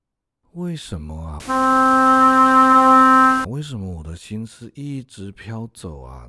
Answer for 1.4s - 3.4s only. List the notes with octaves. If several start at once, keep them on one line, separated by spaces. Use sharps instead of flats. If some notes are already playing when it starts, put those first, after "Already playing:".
C4
C4